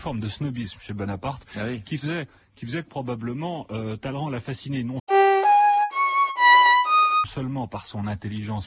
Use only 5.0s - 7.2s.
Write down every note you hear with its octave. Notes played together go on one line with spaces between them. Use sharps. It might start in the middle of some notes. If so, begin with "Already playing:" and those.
G4
G#5
C#6
B5
D#6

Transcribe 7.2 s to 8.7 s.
seulement par son intelligence